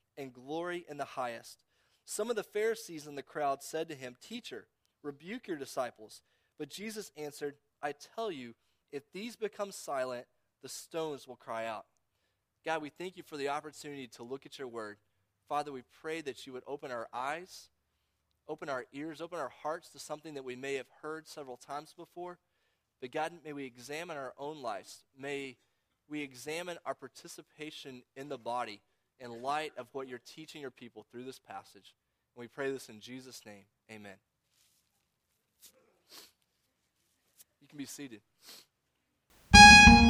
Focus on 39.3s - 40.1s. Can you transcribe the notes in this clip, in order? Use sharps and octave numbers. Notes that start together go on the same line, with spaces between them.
G#3 G#5
A#3
A#3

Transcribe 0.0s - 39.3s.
and glory in the highest. Some of the Pharisees in the crowd said to him, Teacher, rebuke your disciples. But Jesus answered, I tell you, if these become silent, the stones will cry out. God, we thank you for the opportunity to look at your word. Father, we pray that you would open our eyes, open our ears, open our hearts to something that we may have heard several times before. But God, may we examine our own lives. May we examine our participation in the body in light of what you're teaching your people through this passage. And we pray this in Jesus' name. Amen. You can be seated.